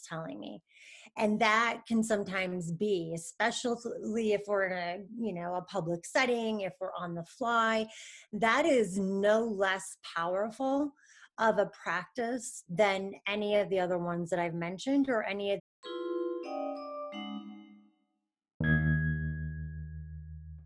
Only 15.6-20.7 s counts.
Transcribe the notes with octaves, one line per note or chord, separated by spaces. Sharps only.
E4 F4 G#4 B4 C6
C#4 D5 D#5 F#5 G5 D#6
D5 D6
G#3 C#4 D#4 F#5
D#2 G#6